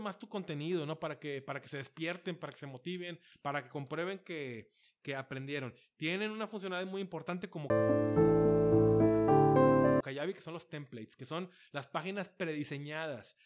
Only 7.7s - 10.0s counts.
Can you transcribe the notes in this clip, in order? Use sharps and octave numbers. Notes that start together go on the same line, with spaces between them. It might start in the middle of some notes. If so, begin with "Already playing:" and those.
Already playing: A2 A3 C5 D5
D4
A1 A4
A3
A2
A3 E4
D3 G4
C4 C5
D5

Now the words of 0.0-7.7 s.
más tu contenido, ¿no? Para que, para que se despierten, para que se motiven, para que comprueben que, que aprendieron. Tienen una funcionalidad muy importante como